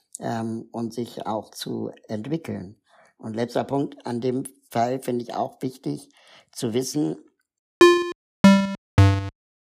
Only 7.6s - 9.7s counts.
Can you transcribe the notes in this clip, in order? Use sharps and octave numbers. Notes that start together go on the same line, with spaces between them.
F4
G3
G2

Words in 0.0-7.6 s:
ähm, und sich auch zu entwickeln. Und letzter Punkt an dem Fall finde ich auch wichtig zu wissen,